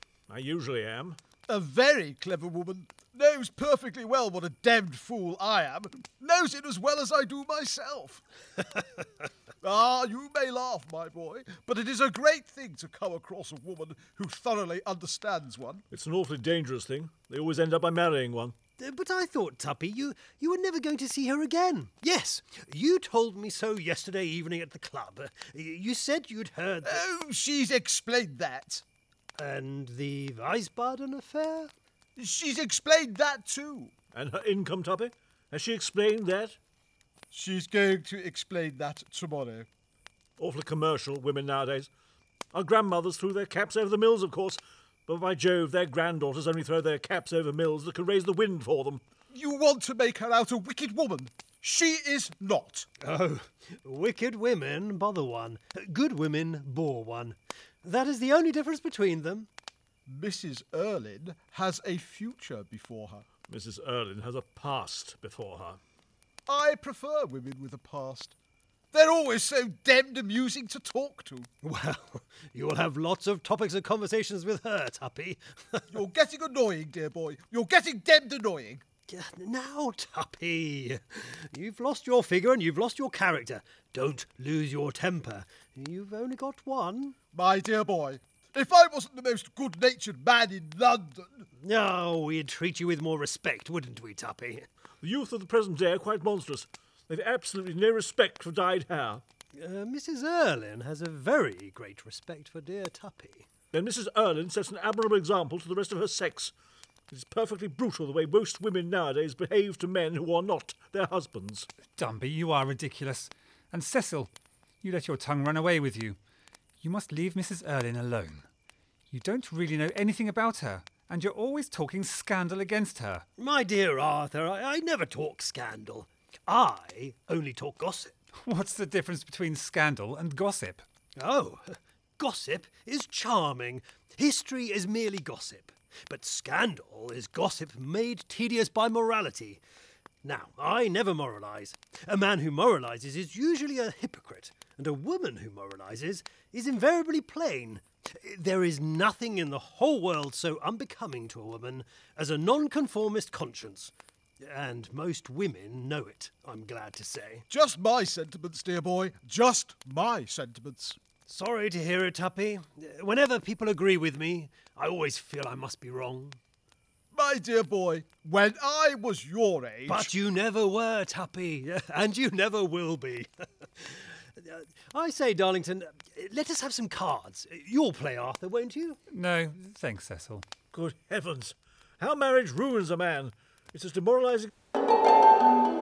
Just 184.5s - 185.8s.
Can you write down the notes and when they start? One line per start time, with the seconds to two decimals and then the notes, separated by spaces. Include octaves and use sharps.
184.75 C#4 B4
184.88 A#4 A5
185.05 F5 G5 A5
185.23 G4
185.40 B3
185.65 E4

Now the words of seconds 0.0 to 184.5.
I usually am. A very clever woman. Knows perfectly well what a damned fool I am. Knows it as well as I do myself. ah, you may laugh, my boy, but it is a great thing to come across a woman who thoroughly understands one. It's an awfully dangerous thing. They always end up by marrying one. Uh, But I thought, Tuppy, you, you were never going to see her again. Yes, you told me so yesterday evening at the club. Uh, You said you'd heard. that- Oh, she's explained that. and the Wiesbaden affair? She's explained that too. And her income, Tuppy? Has she explained that? She's going to explain that tomorrow. Awfully commercial, women nowadays. Our grandmothers threw their caps over the mills, of course. But by Jove, their granddaughters only throw their caps over mills that can raise the wind for them. You want to make her out a wicked woman. She is not. Oh, wicked women bother one. Good women bore one. That is the only difference between them. Mrs. Erlynne has a future before her. Mrs. Erlynne has a past before her. I prefer women with a past. They're always so damned amusing to talk to. Well, you'll have lots of topics of conversations with her, Tuppy. You're getting annoying, dear boy. You're getting damned annoying. now, Tuppy, you've lost your figure and you've lost your character. Don't lose your temper. You've only got one. My dear boy, if I wasn't the most good natured man in London. Oh, we'd treat you with more respect, wouldn't we, Tuppy? The youth of the present day are quite monstrous. They've absolutely no respect for dyed hair. Uh, Mrs. Erlynne has a very great respect for dear Tuppy. Then Mrs. Erlynne sets an admirable example to the rest of her sex. It's perfectly brutal the way most women nowadays behave to men who are not their husbands. Dumby, you are ridiculous. And Cecil, you let your tongue run away with you. You must leave Mrs. Erlynne alone. You don't really know anything about her, and you're always talking scandal against her. My dear Arthur, I, I never talk scandal. I only talk gossip. What's the difference between scandal and gossip? Oh, gossip is charming. History is merely gossip. But scandal is gossip made tedious by morality. Now, I never moralise. A man who moralises is usually a hypocrite, and a woman who moralises is invariably plain. There is nothing in the whole world so unbecoming to a woman as a nonconformist conscience. And most women know it, I'm glad to say. Just my sentiments, dear boy. Just my sentiments. Sorry to hear it, Tuppy. Whenever people agree with me, I always feel I must be wrong. My dear boy, when I was your age. But you never were, Tuppy, and you never will be. I say, Darlington, let us have some cards. You'll play, Arthur, won't you? No, thanks, Cecil. Good heavens! How marriage ruins a man! It's as demoralising